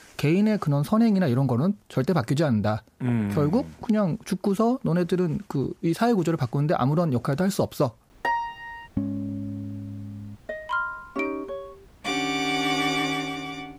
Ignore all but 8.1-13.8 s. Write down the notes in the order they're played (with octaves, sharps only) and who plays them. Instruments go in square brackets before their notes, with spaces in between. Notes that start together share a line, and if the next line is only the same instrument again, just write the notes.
[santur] A#5
[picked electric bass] G#2 G#3 C#4
[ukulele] D#5
[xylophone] B5 C6 F6
[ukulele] C#4 D#4 [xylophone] G4 D7
[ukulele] C#5
[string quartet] D#3 C#4 D4 G4 F#5 D6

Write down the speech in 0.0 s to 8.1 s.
개인의 그런 선행이나 이런 거는 절대 바뀌지 않는다. 음. 결국 그냥 죽고서 너네들은 그 이 사회 구조를 바꾸는데 아무런 역할도 할 수 없어.